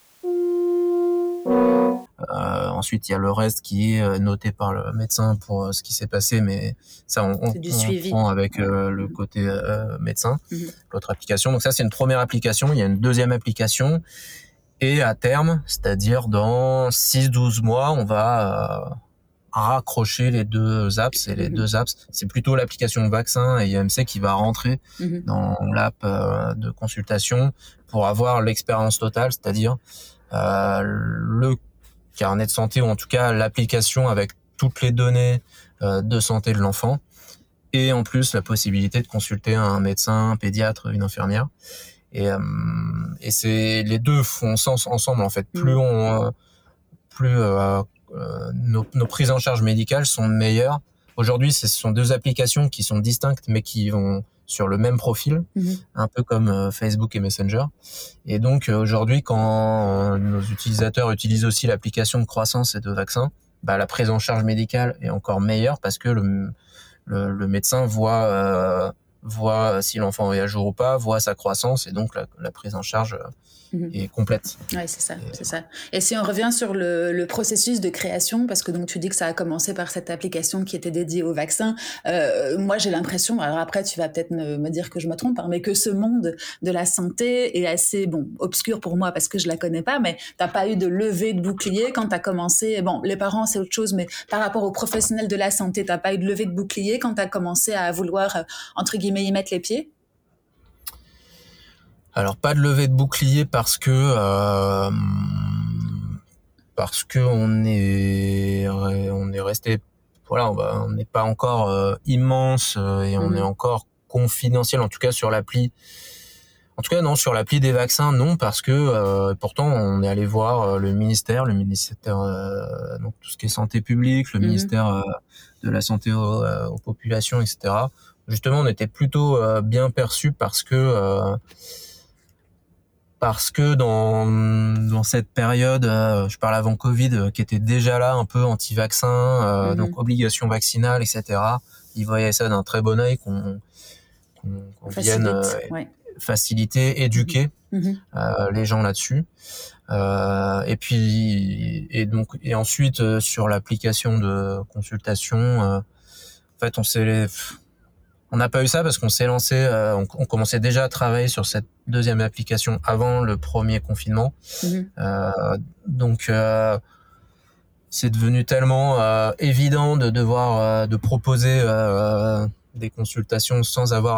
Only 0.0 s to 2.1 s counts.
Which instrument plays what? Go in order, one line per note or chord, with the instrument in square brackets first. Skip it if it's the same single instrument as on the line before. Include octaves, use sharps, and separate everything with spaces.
[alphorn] F4
[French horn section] F#3 A#3 B3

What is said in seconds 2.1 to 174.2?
Euh, ensuite, il y a le reste qui est euh, noté par le médecin pour euh, ce qui s'est passé, mais ça, on, on, on prend avec euh, le côté médecin, mhm. l'autre application. Donc ça, c'est une première application. Il y a une deuxième application. Et à terme, c'est-à-dire dans 6-12 mois, on va raccrocher les deux apps et les mhm. deux apps c'est plutôt l'application vaccin et IMC qui va rentrer mhm. dans l'app euh, de consultation pour avoir l'expérience totale c'est-à-dire euh, le carnet de santé ou en tout cas l'application avec toutes les données euh, de santé de l'enfant et en plus la possibilité de consulter un médecin un pédiatre une infirmière et, euh, et c'est les deux font sens ensemble en fait plus mhm. on plus euh, nos, nos, prises en charge médicales sont meilleures. Aujourd'hui, ce sont deux applications qui sont distinctes, mais qui vont sur le même profil, mhm. un peu comme euh, Facebook et Messenger. Et donc euh, aujourd'hui, quand nos utilisateurs utilisent aussi l'application de croissance et de vaccin, bah, la prise en charge médicale est encore meilleure parce que le, le, le médecin voit voit si l'enfant est à jour ou pas, voit sa croissance et donc la, la prise en charge. Et complète. Oui, c'est ça, c'est ça. Et si on revient sur le, le, processus de création, parce que donc tu dis que ça a commencé par cette application qui était dédiée au vaccin, euh, moi j'ai l'impression, alors après tu vas peut-être me, me, dire que je me trompe, hein, mais que ce monde de la santé est assez bon obscur pour moi parce que je la connais pas, mais t'as pas eu de levée de bouclier quand tu as commencé. Bon, les parents c'est autre chose, mais par rapport aux professionnels de la santé, t'as pas eu de levée de bouclier quand tu as commencé à vouloir euh, entre guillemets y mettre les pieds? Alors pas de levée de bouclier parce que euh, parce que on est on est resté voilà on n'est pas encore euh, immense euh, et on mhm. est encore confidentiel en tout cas sur l'appli. En tout cas non sur l'appli des vaccins non parce que pourtant on est allé voir le ministère le ministère donc tout ce qui est santé publique le mhm. ministère de la santé aux, populations etc. Justement on était plutôt bien perçu parce que parce que dans dans cette période, euh, je parle avant Covid, euh, qui était déjà là un peu anti-vaccin, euh, Mhm. donc obligation vaccinale, etc. Ils voyaient ça d'un très bon œil qu'on qu'on vienne euh, ouais. faciliter, éduquer Mhm. euh, les gens là-dessus. Euh, et puis et donc et ensuite euh, sur l'application de consultation, euh, en fait on s'est on n'a pas eu ça parce qu'on s'est lancé, euh, on, on commençait déjà à travailler sur cette deuxième application avant le premier confinement. Mhm. Euh, donc euh, c'est devenu tellement euh, évident de devoir euh, de proposer euh, des consultations sans avoir